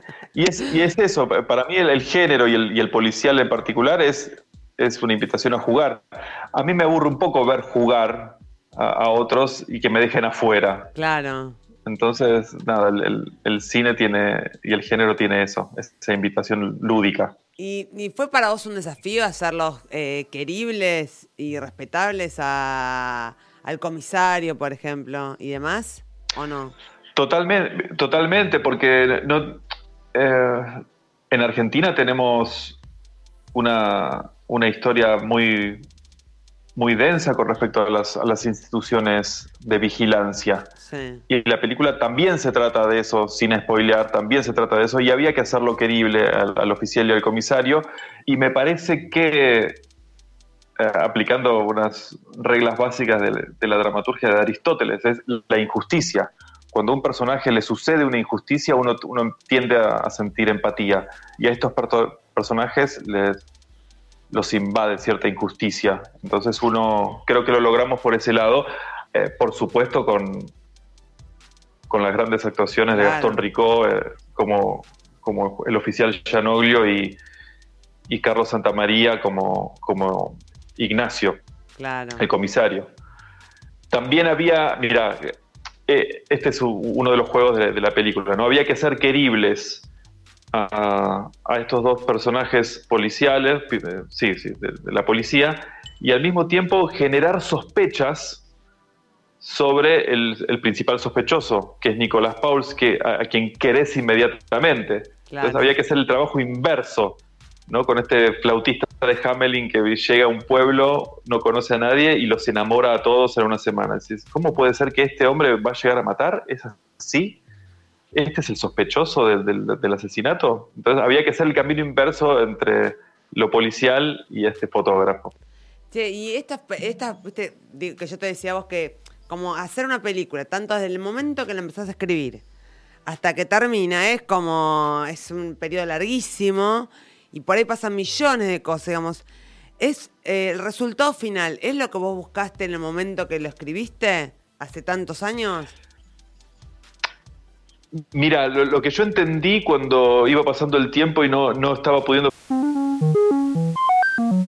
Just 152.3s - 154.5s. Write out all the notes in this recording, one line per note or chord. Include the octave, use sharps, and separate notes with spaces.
C4
D4
C#4
D#3
G#4
C#4
E3
C6
F#5
G6
A#3
F#3